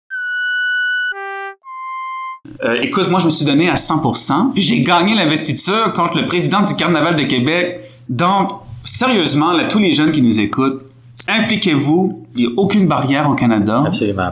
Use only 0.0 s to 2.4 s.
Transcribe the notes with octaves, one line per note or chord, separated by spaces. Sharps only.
F#6
G4
C6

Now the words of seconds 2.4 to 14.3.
Euh, écoute, moi, je me suis donné à 100%, puis j'ai gagné l'investiture contre le président du Carnaval de Québec. Donc, sérieusement, là, tous les jeunes qui nous écoutent, impliquez-vous. Il n'y a aucune barrière au Canada. Absolument.